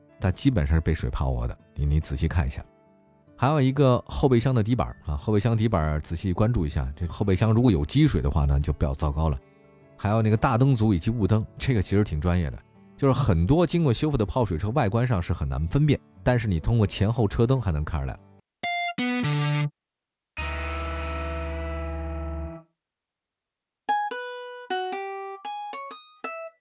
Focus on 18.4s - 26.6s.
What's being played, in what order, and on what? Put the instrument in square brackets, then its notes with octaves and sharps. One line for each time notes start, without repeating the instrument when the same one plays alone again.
[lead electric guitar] F5
B3
D3
[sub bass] D2 [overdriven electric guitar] E3 D#4
[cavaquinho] G#5
B4
F#4
G4
G#5
C#5
D#6
E5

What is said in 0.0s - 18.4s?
它基本上是被水泡过的。你你仔细看一下。还有一个后备箱的底板啊，后备箱底板仔细关注一下，这后备箱如果有积水的话呢，就比较糟糕了。还有那个大灯组以及雾灯，这个其实挺专业的，就是很多经过修复的泡水车外观上是很难分辨，但是你通过前后车灯还能看出来。